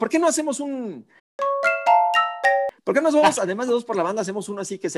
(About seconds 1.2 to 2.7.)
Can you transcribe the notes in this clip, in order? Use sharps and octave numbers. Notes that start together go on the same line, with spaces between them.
C#5 C#6
E5 F6 C7 E7
E5 F5 A5 A#5
E6 A#6 F7
C#5 G5 A#6